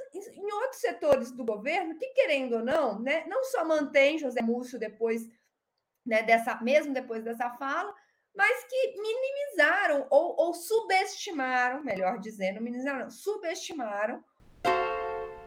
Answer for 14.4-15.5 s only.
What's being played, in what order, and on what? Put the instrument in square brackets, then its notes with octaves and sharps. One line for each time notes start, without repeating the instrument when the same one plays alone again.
[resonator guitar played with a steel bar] F#4 A4 C5 F5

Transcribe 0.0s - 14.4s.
em outros setores do governo que, querendo ou não, né, não só mantém José Múcio depois né, dessa, mesmo depois dessa fala, mas que minimizaram ou, ou subestimaram, melhor dizendo, minimizaram, subestimaram